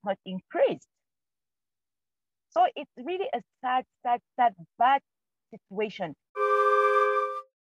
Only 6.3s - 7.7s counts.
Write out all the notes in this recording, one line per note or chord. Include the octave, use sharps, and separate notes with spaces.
G#4 C5 D6